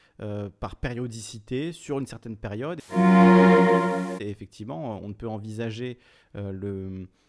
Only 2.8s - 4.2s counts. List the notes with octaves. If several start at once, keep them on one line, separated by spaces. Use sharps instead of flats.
F#3 C#4 F4 A#4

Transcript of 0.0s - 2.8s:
euh, par périodicité sur une certaine période.